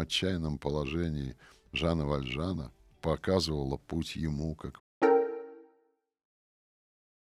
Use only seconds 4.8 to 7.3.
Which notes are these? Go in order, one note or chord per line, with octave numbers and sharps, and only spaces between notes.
C#4 E4 A4 A#4 G5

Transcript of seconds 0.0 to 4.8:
отчаянном положении Жана Вальжана показывало путь ему, как